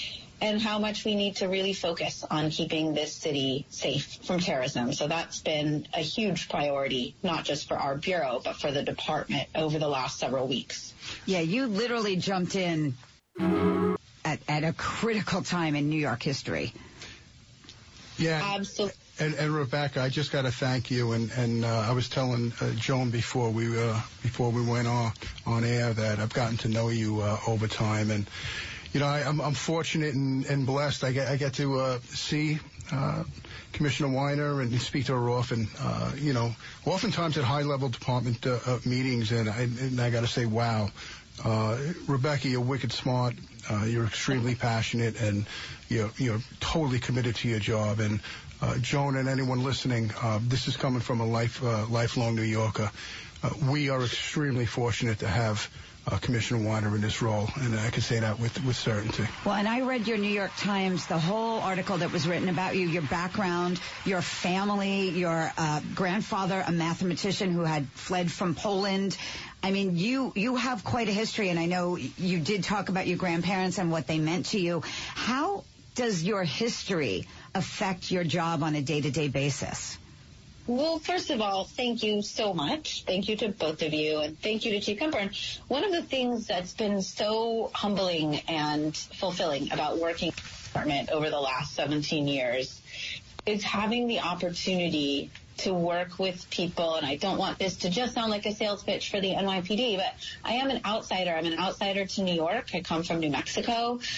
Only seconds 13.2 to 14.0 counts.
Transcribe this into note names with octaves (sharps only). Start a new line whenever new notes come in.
F#4
F#2 E4
G#4
F#2
E4
F#4
G#4